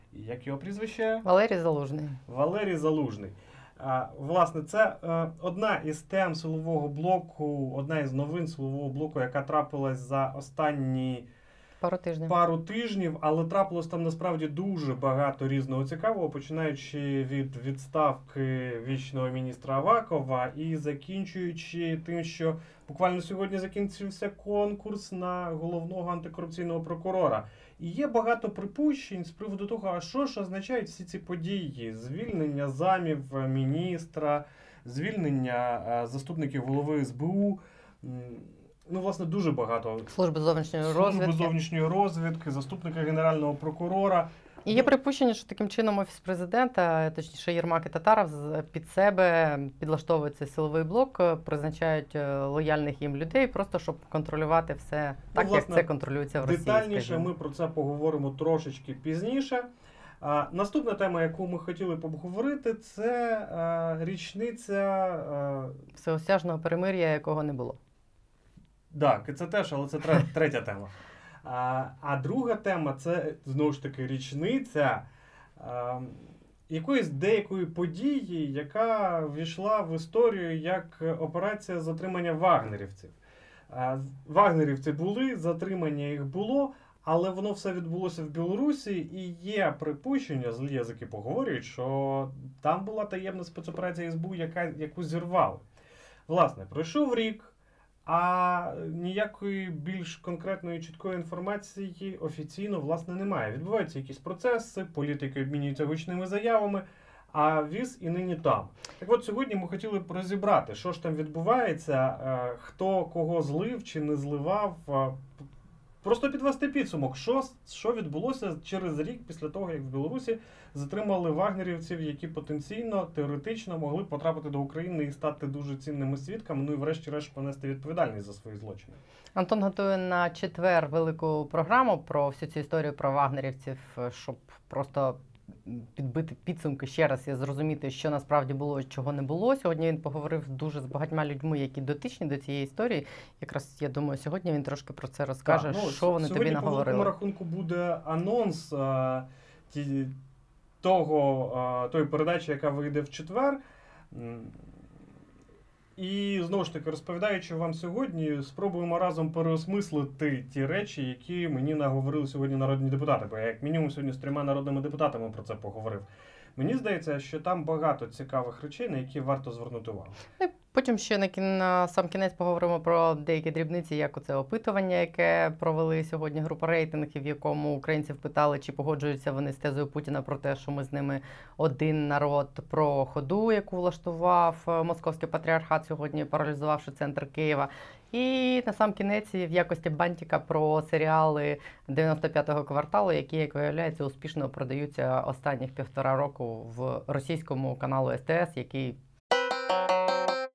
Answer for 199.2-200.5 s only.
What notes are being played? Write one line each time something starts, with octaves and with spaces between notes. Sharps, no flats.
C4 B4
C4
F#3
F#3
C4
C4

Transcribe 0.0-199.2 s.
Як його прізвище? Валерій Залужний. Валерій Залужний. А, власне, це е, одна із тем силового блоку, одна із новин силового блоку, яка трапилась за останні Пару тижнів. пару тижнів, але трапилось там насправді дуже багато різного цікавого, починаючи від відставки вічного міністра Авакова і закінчуючи тим, що буквально сьогодні закінчився конкурс на головного антикорупційного прокурора. І є багато припущень з приводу того, а що ж означають всі ці події: звільнення замів міністра, звільнення е, заступників голови СБУ. Ну, власне, дуже багато Служби зовнішньої Служби розвідки. зовнішньої розвідки, заступника генерального прокурора. І є припущення, що таким чином офіс президента, точніше Єрмак і Татаров, під себе підлаштовують цей силовий блок, е, призначають е, лояльних їм людей, просто щоб контролювати все так, Ну, власне, як це контролюється в Росії. Детальніше скажімо. ми про це поговоримо трошечки пізніше. А, наступна тема, яку ми хотіли б обговорити, це а, річниця. А, Всеосяжного перемир'я, якого не було. Так, це теж, але це третя тема. А, а друга тема це знову ж таки річниця а, якоїсь деякої події, яка ввійшла в історію як операція затримання вагнерівців. А, Вагнерівці були, затримання їх було, але воно все відбулося в Білорусі, і є припущення, злі язики поговорюють, що там була таємна спецоперація СБУ, яка, яку зірвали. Власне, пройшов рік. А ніякої більш конкретної чіткої інформації офіційно власне немає. Відбуваються якісь процеси, політики обмінюються гучними заявами, а віз і нині там. Так от сьогодні ми хотіли б розібрати, що ж там відбувається, е, хто кого злив чи не зливав. Просто підвести підсумок, що, що відбулося через рік після того, як в Білорусі затримали вагнерівців, які потенційно теоретично могли потрапити до України і стати дуже цінними свідками, ну і врешті-решт понести відповідальність за свої злочини. Антон готує на четвер велику програму про всю цю історію про вагнерівців, щоб просто підбити підсумки ще раз і зрозуміти, що насправді було, чого не було. Сьогодні він поговорив дуже з багатьма людьми, які дотичні до цієї історії. Якраз я думаю, сьогодні він трошки про це розкаже, Так, ну, що вони тобі наговорили. Сьогодні, по рахунку буде анонс а, ті, того, а, тої передачі, яка вийде в четвер. І знову ж таки, розповідаючи вам сьогодні, спробуємо разом переосмислити ті речі, які мені наговорили сьогодні народні депутати. Бо я як мінімум сьогодні з трьома народними депутатами про це поговорив. Мені здається, що там багато цікавих речей, на які варто звернути увагу. Потім ще на, кін... на сам кінець поговоримо про деякі дрібниці, як оце опитування, яке провели сьогодні група рейтингів, в якому українців питали, чи погоджуються вони з тезою Путіна про те, що ми з ними один народ про ходу, яку влаштував е, московський патріархат сьогодні, паралізувавши центр Києва. І на сам кінець в якості бантика про серіали 95-го кварталу, які, як виявляється, успішно продаються останніх півтора року в російському каналу СТС, який